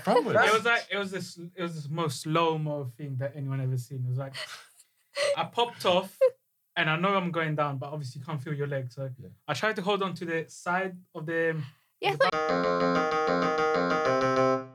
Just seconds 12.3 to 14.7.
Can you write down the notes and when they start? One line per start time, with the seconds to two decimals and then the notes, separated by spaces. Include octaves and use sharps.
12.33 D#3
12.49 F2
12.64 F2
12.80 F2
12.95 D#3
13.12 D#3
13.28 F2
13.42 D#3
13.58 D#3
13.75 F2
13.90 D#3
14.05 C3
14.21 C3
14.36 C3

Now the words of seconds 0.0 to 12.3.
frontwards? It was like it was this it was this most slow mo thing that anyone ever seen. It was like I popped off and I know I'm going down, but obviously you can't feel your leg. So Yeah. I tried to hold on to the side of the Yeah, I The thought